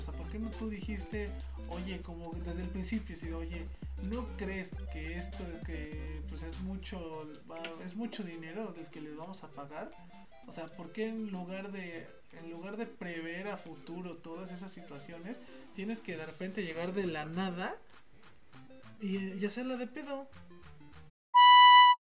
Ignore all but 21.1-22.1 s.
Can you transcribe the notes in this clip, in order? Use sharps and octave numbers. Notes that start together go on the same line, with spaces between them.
B5